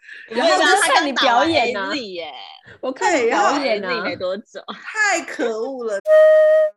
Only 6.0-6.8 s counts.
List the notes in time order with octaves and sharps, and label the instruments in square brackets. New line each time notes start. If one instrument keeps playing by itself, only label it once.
[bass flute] D#5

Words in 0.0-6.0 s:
然后就看你表演呢，我看你表演呢，没多久，太可恶了。